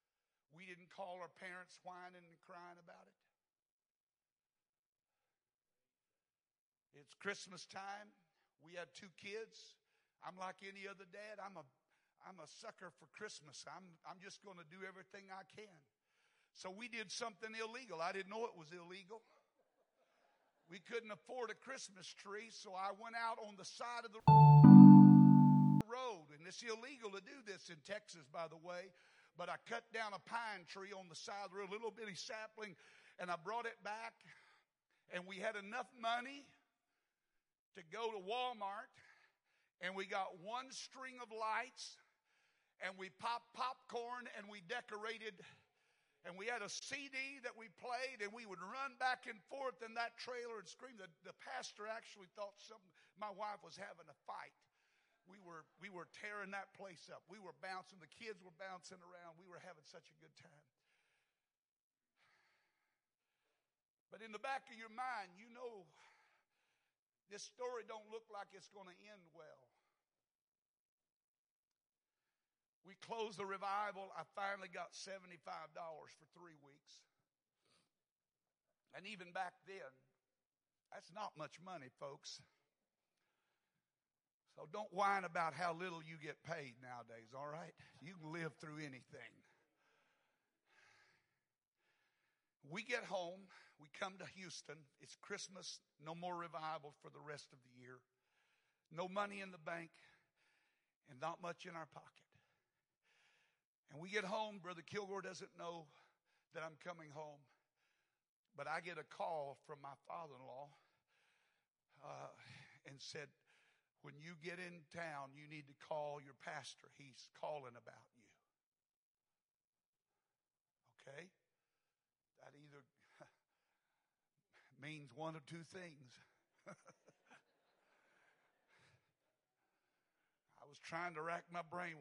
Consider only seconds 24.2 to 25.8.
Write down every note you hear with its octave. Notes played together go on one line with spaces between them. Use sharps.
D3 A5
G3 B3 D4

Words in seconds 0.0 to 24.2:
We didn't call our parents whining and crying about it. It's Christmas time. We had two kids. I'm like any other dad. I'm a, I'm a sucker for Christmas. I'm, I'm just going to do everything I can. So we did something illegal. I didn't know it was illegal. We couldn't afford a Christmas tree, so I went out on the side of the